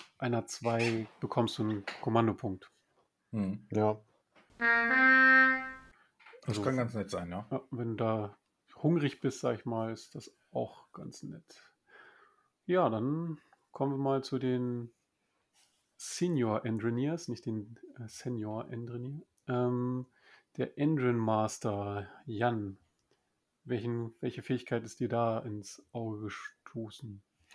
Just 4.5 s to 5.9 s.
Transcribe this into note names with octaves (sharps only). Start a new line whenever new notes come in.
A#3
C4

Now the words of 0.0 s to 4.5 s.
einer 2 bekommst du einen Kommandopunkt. Hm. Ja.